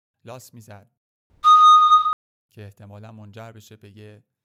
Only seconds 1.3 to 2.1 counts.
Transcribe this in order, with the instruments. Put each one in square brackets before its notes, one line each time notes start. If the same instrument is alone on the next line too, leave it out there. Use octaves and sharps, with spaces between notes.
[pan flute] D#6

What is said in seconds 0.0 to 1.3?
لاس می‌زد